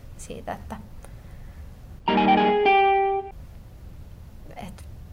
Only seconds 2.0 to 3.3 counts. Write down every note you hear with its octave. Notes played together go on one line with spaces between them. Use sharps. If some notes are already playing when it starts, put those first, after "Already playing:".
G#2 G3 A#3 D#4 A#5
G#5
G5
G#4 G#5
G4 G5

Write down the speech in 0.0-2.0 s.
siitä, että